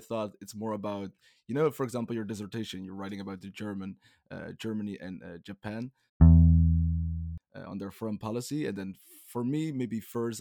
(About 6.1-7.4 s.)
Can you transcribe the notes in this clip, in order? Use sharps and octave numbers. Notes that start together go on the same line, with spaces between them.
E2